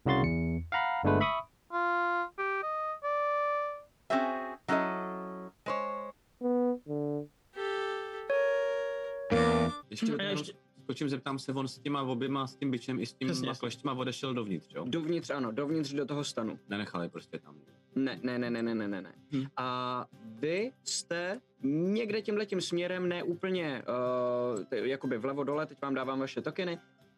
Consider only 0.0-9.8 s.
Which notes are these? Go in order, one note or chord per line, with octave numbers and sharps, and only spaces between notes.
C2 C#3 F#4 C6 A6
E2 C#7
F5 F#5 A#5 B5
G1 D3 G#3 A3 B4
E5 B5 C#6 D#6
F4
G4
D#5
D5
C4 C#4 F#4 G#4 C5 E5
F#3 C#4 E4 A4 D#5
G#3 C5 C#5
B3
D3
G4 A4
A#4 C#5
E2 G2 A#3 D4 D6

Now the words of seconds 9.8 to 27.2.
Ještě, A jenom ještě- skočím, zeptám se, on s těma oběma, s tím bičem i s tím kleštěma odešel dovnitř, jo? Dovnitř, ano, dovnitř do toho stanu. Nenechali prostě tam. Ne, ne, ne, ne, ne, ne, ne. Hm. A vy jste někde tímhle tím směrem, ne úplně uh, t- jakoby vlevo dole, teď vám dávám vaše tokeny,